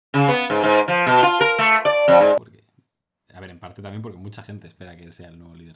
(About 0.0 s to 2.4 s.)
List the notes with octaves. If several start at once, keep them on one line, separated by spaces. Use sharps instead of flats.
C#3
B3
G#2
G#2
F3
B2
F4
A#4
A3
D5
F2
G#2